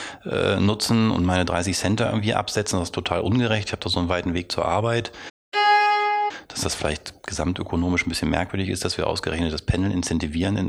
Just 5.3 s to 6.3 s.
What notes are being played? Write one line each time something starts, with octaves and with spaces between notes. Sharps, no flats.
G#4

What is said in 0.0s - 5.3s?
äh, nutzen und meine 30 Cent irgendwie absetzen. Das ist total ungerecht. Ich habe da so einen weiten Weg zur Arbeit,